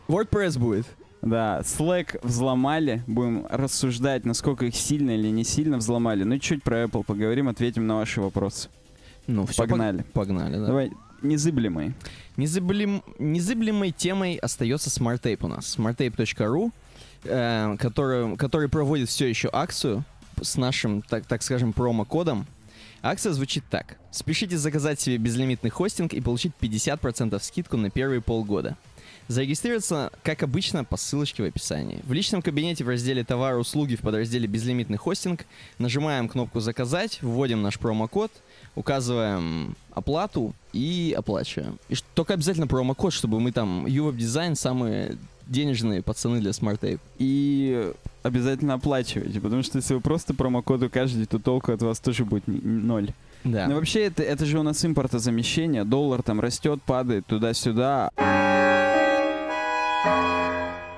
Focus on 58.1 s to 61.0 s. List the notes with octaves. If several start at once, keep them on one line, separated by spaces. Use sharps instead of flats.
G2 G4 G#4 C#5 G#5
D#4
B4 G#5
F2 D#5 C#6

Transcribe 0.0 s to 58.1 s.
WordPress будет. Да, Slack взломали, будем рассуждать, насколько их сильно или не сильно взломали. Ну и чуть про Apple поговорим, ответим на ваши вопросы. Ну, все, Погнали. Погнали, да. Давай, незыблемый. Незыблем- Незыблемой темой остается SmartTape у нас. smarttape.ru, э, который, который проводит все еще акцию с нашим, так, так скажем, промокодом. Акция звучит так. Спешите заказать себе безлимитный хостинг и получить 50% скидку на первые полгода. Зарегистрироваться, как обычно, по ссылочке в описании. В личном кабинете в разделе «Товары и услуги» в подразделе «Безлимитный хостинг» нажимаем кнопку «Заказать», вводим наш промокод, указываем оплату и оплачиваем. И только обязательно промокод, чтобы мы там UWeb Design самые денежные пацаны для Smart Tape. И обязательно оплачивайте, потому что если вы просто промокод укажете, то толку от вас тоже будет ноль. Да. Ну вообще это, это же у нас импортозамещение, доллар там растет, падает туда-сюда,